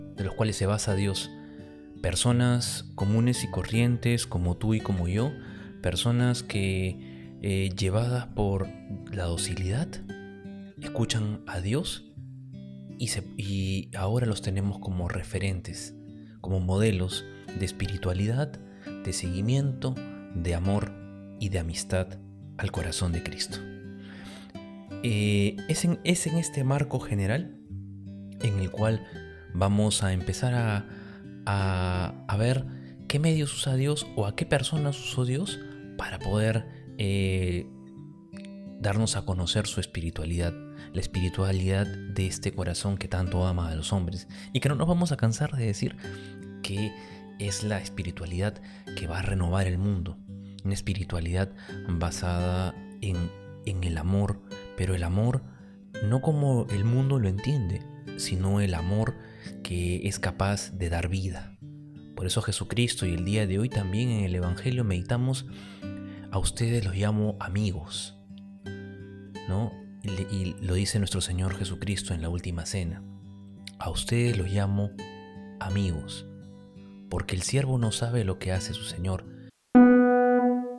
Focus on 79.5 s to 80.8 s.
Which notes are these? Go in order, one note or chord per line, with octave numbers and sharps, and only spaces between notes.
B3